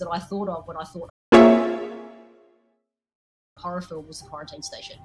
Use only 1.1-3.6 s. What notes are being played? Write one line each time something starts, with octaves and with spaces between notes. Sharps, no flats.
A#3 C4 F4 G#4 C#5 E5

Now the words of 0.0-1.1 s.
that I thought of when I thought